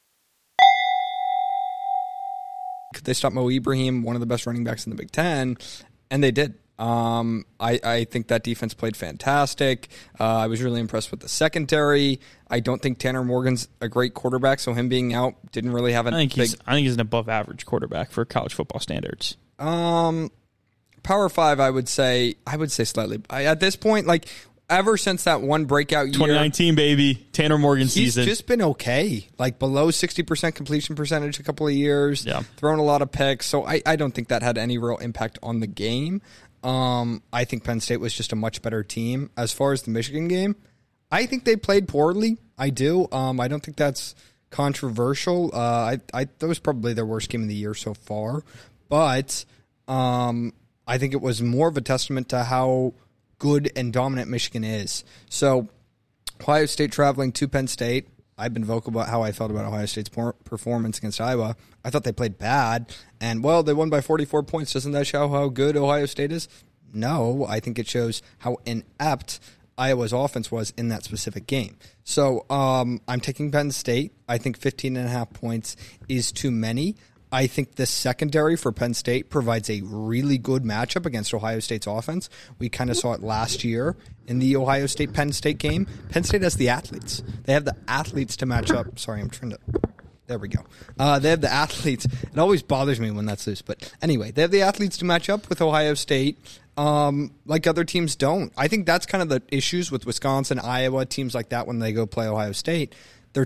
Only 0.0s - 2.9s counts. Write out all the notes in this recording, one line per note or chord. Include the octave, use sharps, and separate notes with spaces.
F#5 G5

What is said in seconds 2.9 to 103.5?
could they stop Mo Ibrahim, one of the best running backs in the Big Ten? And they did. Um, I, I think that defense played fantastic. Uh, I was really impressed with the secondary. I don't think Tanner Morgan's a great quarterback, so him being out didn't really have a I think big he's I think he's an above average quarterback for college football standards. Um, Power Five, I would say, I would say slightly. I, at this point, like ever since that one breakout year, 2019, baby. Tanner Morgan he's season. He's just been okay. Like below 60% completion percentage a couple of years. Yeah. Thrown a lot of picks. So I, I don't think that had any real impact on the game. Um, I think Penn State was just a much better team. As far as the Michigan game, I think they played poorly. I do. Um, I don't think that's controversial. Uh, I, I that was probably their worst game of the year so far, but um, I think it was more of a testament to how good and dominant Michigan is. So, Ohio State traveling to Penn State. I've been vocal about how I felt about Ohio State's performance against Iowa. I thought they played bad, and well, they won by 44 points. Doesn't that show how good Ohio State is? No, I think it shows how inept Iowa's offense was in that specific game. So um, I'm taking Penn State. I think 15 and a half points is too many. I think the secondary for Penn State provides a really good matchup against Ohio State's offense. We kind of saw it last year in the Ohio State Penn State game. Penn State has the athletes. They have the athletes to match up. Sorry, I'm trying to. There we go. Uh, they have the athletes. It always bothers me when that's loose. But anyway, they have the athletes to match up with Ohio State um, like other teams don't. I think that's kind of the issues with Wisconsin, Iowa, teams like that when they go play Ohio State. They're